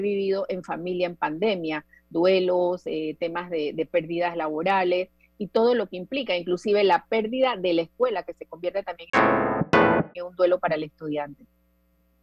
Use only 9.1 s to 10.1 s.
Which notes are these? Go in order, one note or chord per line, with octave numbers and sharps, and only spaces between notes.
C#2 A2 B3 C4 C#5
A#1 E2 A2 F3 A3 B4